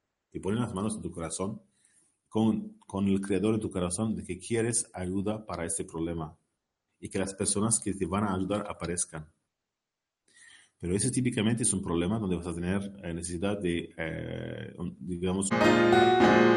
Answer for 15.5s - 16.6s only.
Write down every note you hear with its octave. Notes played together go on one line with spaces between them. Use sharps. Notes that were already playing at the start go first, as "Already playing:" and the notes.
Already playing: A#2 F3 G#3
D#4
F4
F#4
A#2 F3 G#3